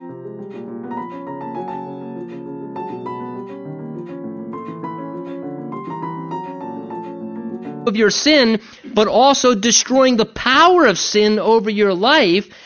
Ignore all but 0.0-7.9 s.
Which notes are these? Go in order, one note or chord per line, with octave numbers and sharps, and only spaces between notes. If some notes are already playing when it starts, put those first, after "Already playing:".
Already playing: F3 C4 A#5
C3
G#3
G3
A#2
A#2
B3
A#5
F3 B5
C#4
C#3 A#5
A#3 A5
F#3 G#5
C#3 A5
C#3
A#3
F3
C#3
C#3
G#3
F#3 A5
B2
B2 B5
B3
G3
C#4
D#3
A#3
F3
C#4
A2
A#3
A3 C6
E3
E3 B5
C#4
F3
C#4
D3
A#3
G3 C6
E3 A#5
E3 B5
C4
F#3 A#5
C#4
A#2 A5
A3
F3 A5
C#4
A2
A#3
F#3
D3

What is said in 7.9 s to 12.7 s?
of your sin, but also destroying the power of sin over your life